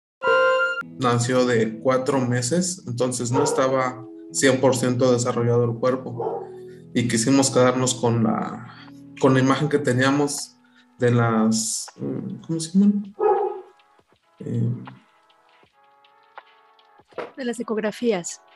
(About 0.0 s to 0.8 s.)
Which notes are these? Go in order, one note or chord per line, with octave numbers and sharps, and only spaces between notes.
A#4 C5 B5 F6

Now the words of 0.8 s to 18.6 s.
nació de cuatro meses, entonces no estaba 100% desarrollado el cuerpo y quisimos quedarnos con la, con la imagen que teníamos de las, ¿cómo se llaman? Eh, de las ecografías.